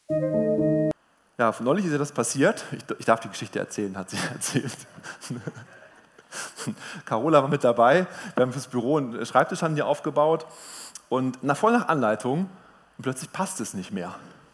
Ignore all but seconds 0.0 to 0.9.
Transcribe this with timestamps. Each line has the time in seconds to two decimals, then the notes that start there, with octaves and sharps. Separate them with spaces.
0.09 D#3 D#5
0.21 C5
0.32 A3 D#5
0.58 D#3 D#5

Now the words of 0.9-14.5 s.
ja, neulich ist ja das passiert. Ich, ich darf die Geschichte erzählen, hat sie erzählt. Carola war mit dabei. Wir haben fürs Büro einen Schreibtisch haben die aufgebaut. Und nach voll nach Anleitung, plötzlich passt es nicht mehr.